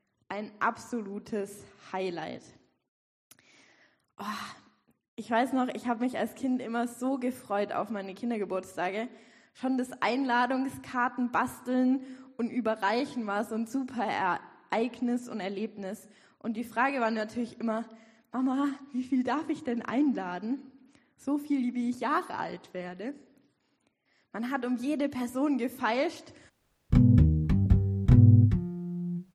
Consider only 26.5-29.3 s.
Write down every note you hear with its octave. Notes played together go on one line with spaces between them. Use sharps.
G#2 B2
D#2
G2
G2 G3
G#2 B2
F3